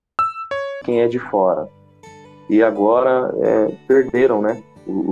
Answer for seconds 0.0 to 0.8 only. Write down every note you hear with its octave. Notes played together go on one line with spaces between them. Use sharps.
E6
C#5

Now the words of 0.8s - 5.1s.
quem é de fora e agora é, perderam né, o,